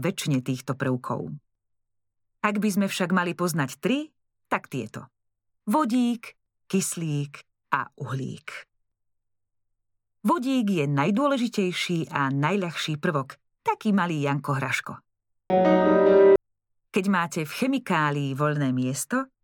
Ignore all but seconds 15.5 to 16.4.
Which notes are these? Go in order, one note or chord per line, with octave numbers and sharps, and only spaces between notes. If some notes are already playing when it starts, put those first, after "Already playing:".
Already playing: F#3
D#4
G3
G3